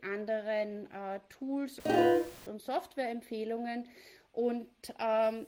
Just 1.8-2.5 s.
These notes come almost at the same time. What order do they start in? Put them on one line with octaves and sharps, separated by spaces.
D#4 G4 F4 B4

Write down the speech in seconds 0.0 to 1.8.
anderen äh, Tools